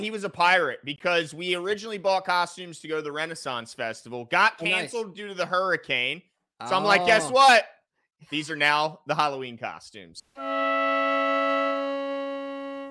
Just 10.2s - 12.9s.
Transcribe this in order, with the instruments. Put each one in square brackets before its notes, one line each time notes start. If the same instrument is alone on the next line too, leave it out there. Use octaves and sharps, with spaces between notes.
[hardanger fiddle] C#4 [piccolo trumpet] E5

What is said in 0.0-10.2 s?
He was a pirate because we originally bought costumes to go to the Renaissance Festival, got Oh, nice. canceled due to the hurricane. So I'm like, guess Oh, what? These are now the Halloween costumes.